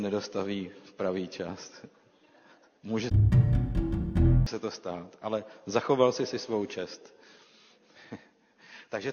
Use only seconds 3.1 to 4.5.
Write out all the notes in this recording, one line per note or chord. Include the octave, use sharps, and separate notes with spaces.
D2 G#2
A#2 D3
B3 C#4
C#4 E4
D2 F3
E1 E2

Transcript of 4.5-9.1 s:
se to stát, ale zachoval si si svou čest. Takže